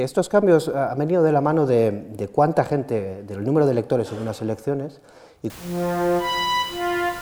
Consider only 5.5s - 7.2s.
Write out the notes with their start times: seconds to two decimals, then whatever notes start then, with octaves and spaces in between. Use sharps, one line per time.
5.60 F3
6.20 B5
6.68 F4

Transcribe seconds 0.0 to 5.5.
estos cambios han venido de la mano de, cuánta gente, del número de electores en unas elecciones y